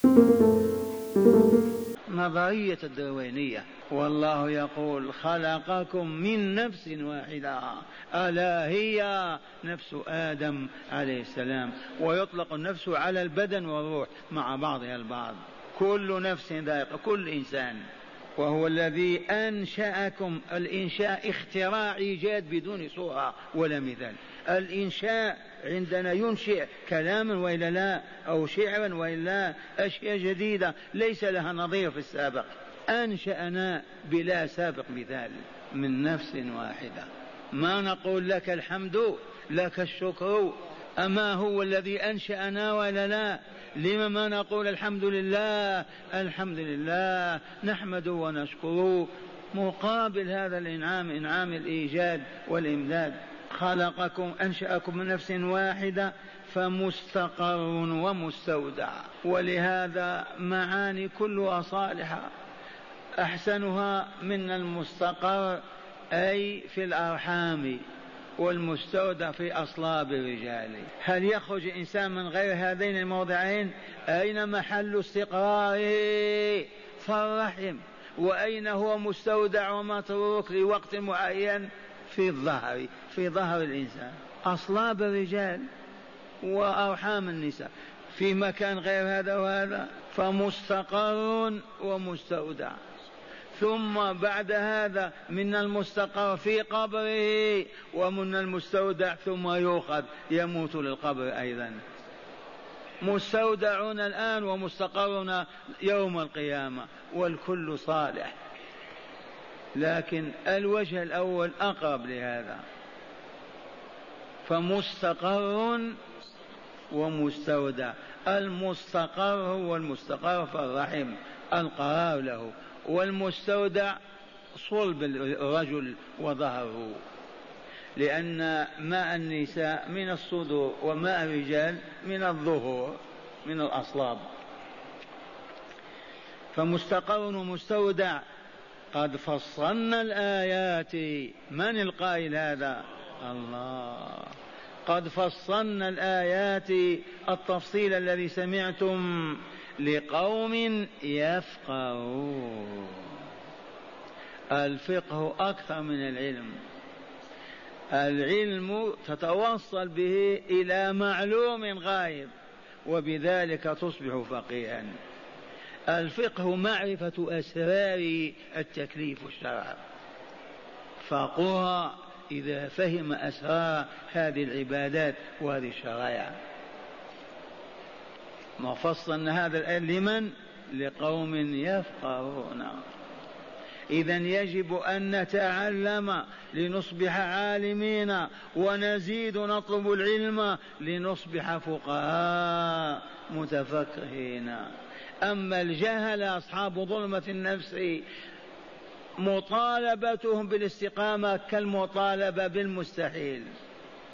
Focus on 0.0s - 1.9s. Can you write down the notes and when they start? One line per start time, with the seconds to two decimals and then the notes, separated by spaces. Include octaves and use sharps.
0.04 C4
0.16 A#3
0.28 A#3
0.40 A3
1.16 G3
1.25 A#3
1.33 A3
1.52 A#3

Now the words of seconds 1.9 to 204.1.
نظرية الدروينية. والله يقول خلقكم من نفس واحدة. ألا هي نفس آدم عليه السلام. ويطلق النفس على البدن والروح مع بعضها البعض. كل نفس ذائقة. كل إنسان. وهو الذي أنشأكم. الإنشاء اختراع إيجاد بدون صورة ولا مثال الإنشاء عندنا ينشئ كلاما وإلا لا أو شعرا وإلا أشياء جديدة ليس لها نظير في السابق. أنشأنا بلا سابق مثال من نفس واحدة. ما نقول لك الحمد لك الشكر أما هو الذي أنشأنا ولا لا؟ لما ما نقول الحمد لله؟ الحمد لله نحمده ونشكره مقابل هذا الإنعام إنعام الإيجاد والإمداد. خلقكم أنشأكم من نفس واحدة فمستقر ومستودع. ولهذا معاني كلها صالحة أحسنها من المستقر أي في الأرحام. والمستودع في أصلاب الرجال. هل يخرج الإنسان من غير هذين الموضعين؟ أين محل استقراره فالرحم؟ وأين هو مستودع ومتروك لوقت معين؟ في الظهر في ظهر الإنسان. أصلاب الرجال وأرحام النساء. في مكان غير هذا وهذا فمستقر ومستودع. ثم بعد هذا من المستقر في قبره ومن المستودع ثم يؤخذ يموت للقبر أيضا. مستودعون الآن ومستقرون يوم القيامة والكل صالح. لكن الوجه الأول أقرب لهذا. فمستقر ومستودع. المستقر هو المستقر في الرحم القرار له والمستودع صلب الرجل وظهره. لأن ماء النساء من الصدور وماء الرجال من الظهور من الأصلاب. فمستقر ومستودع قد فصلنا الآيات. من القائل هذا؟ الله. قد فصلنا الآيات التفصيل الذي سمعتم. لقوم يفقهون. الفقه أكثر من العلم. العلم تتوصل به إلى معلوم غايب وبذلك تصبح فقيها. الفقه معرفة أسرار التكليف والشرع. فقها إذا فهم أسرار هذه العبادات وهذه الشرائع. ما فصلنا هذا الآن لمن؟ لقوم يفقهون. إذا يجب أن نتعلم لنصبح عالمين ونزيد نطلب العلم لنصبح فقهاء متفقهين. أما الجهل أصحاب ظلمة النفس مطالبتهم بالاستقامة كالمطالبة بالمستحيل.